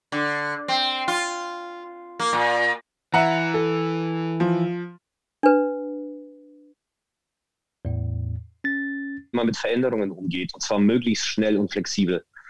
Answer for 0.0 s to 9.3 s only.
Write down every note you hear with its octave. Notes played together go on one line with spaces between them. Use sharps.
D3
C4
F4
A#3
A#2
E3 E5 F#5 A#5
A4
F3
D4 B4
E2 A2
C#4 A6